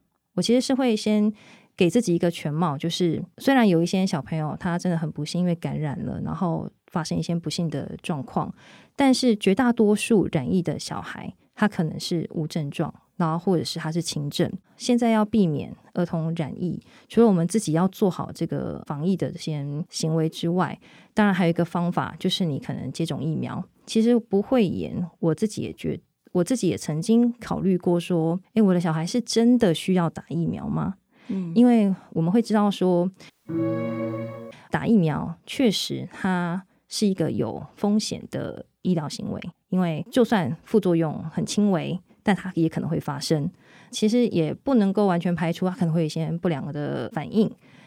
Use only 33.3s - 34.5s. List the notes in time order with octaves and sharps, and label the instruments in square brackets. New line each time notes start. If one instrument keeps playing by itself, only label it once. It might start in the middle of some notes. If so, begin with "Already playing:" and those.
[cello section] A#2 C#5 [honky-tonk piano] E3